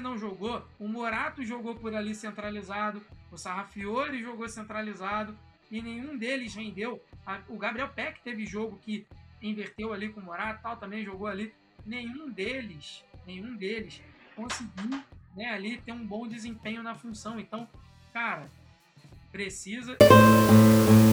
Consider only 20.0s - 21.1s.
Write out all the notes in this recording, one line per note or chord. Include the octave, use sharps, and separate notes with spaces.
D5
A2 C5
A2
A2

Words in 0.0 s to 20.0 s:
não jogou, o Morato jogou por ali centralizado, o Sarrafiore jogou centralizado e nenhum deles rendeu. O Gabriel Peck teve jogo que inverteu ali com o Morato tal, também jogou ali. Nenhum deles, nenhum deles conseguiu né, ali ter um bom desempenho na função. Então, cara, precisa.